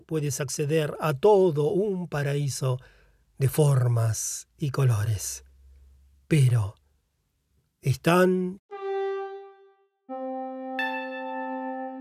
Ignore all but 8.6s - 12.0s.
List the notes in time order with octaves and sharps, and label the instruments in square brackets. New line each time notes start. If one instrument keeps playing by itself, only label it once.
[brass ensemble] G4
[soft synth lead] C4
[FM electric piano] A5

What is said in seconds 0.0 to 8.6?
puedes acceder a todo un paraíso de formas y colores. Pero, ¿están